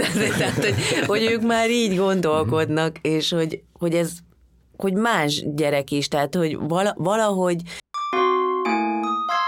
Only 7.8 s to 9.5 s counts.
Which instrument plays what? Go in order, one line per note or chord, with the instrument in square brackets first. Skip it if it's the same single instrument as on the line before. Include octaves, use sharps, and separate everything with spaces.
[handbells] D6
C4 F#4 F5 C6
A3 A#3 E4 G#5 D7
D#6
F5 C6 E6 G#6 C7